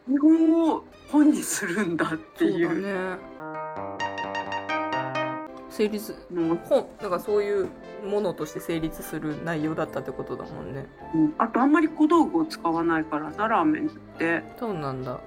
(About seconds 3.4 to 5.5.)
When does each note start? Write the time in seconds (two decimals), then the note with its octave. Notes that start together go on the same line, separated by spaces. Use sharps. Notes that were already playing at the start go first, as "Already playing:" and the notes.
Already playing: D#3
3.54 D#4
3.76 G2
3.99 G2 A#5
4.18 A#5
4.24 G2
4.35 A#5
4.46 G2
4.52 A#5
4.69 D#4 G5
4.93 C3 A#5
5.15 D#4 D#5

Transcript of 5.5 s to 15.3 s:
成立のを本だからそういうものとして成立する内容だったってことだもんね。うんあとあんまり小道具を使わないからさラーメンズって。そうなんだ。